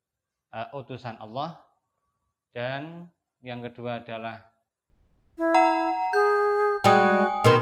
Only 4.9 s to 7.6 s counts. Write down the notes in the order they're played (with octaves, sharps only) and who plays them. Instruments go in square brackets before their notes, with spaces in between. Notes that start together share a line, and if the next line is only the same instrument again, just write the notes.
[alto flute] E4
[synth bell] F#5 A#5
[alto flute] G#4 [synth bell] G6
[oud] G3 G#3 [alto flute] F#4 [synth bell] G5 G#5 D#6
[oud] B2 D#3 C4 [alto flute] A#4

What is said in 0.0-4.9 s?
uh, utusan Allah. Dan yang kedua adalah